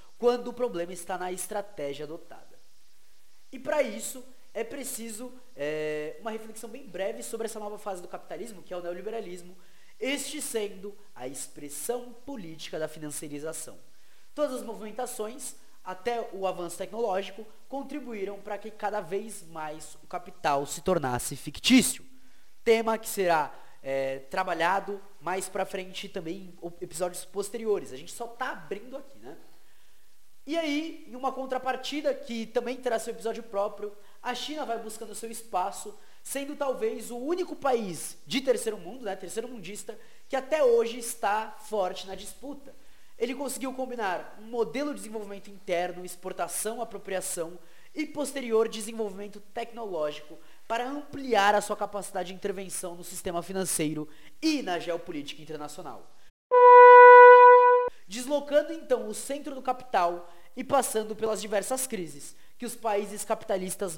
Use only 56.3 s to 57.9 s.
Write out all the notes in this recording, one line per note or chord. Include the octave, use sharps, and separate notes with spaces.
B4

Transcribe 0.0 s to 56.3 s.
quando o problema está na estratégia adotada. E para isso é preciso é, uma reflexão bem breve sobre essa nova fase do capitalismo, que é o neoliberalismo, este sendo a expressão política da financiarização. Todas as movimentações, até o avanço tecnológico, contribuíram para que cada vez mais o capital se tornasse fictício. Tema que será é, trabalhado mais para frente também em episódios posteriores. A gente só está abrindo aqui, né? E aí, em uma contrapartida que também terá seu episódio próprio, a China vai buscando seu espaço, sendo talvez o único país de terceiro mundo, né, terceiro mundista, que até hoje está forte na disputa. Ele conseguiu combinar um modelo de desenvolvimento interno, exportação, apropriação e posterior desenvolvimento tecnológico para ampliar a sua capacidade de intervenção no sistema financeiro e na geopolítica internacional,